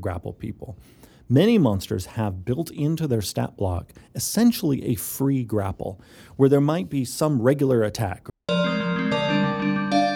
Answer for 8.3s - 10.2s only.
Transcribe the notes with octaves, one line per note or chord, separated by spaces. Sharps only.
F3 A#4 D5
G#3 C4
F3
G#3 C4
D3 A#4 D5
G3 D4
D3
G3 D4
G3
D4 D5 F5